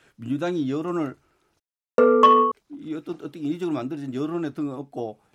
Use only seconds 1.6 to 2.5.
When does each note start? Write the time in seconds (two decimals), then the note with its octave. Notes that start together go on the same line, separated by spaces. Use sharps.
1.98 B3 A4 B4 D6
2.23 C#6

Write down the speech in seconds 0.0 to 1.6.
민주당이 여론을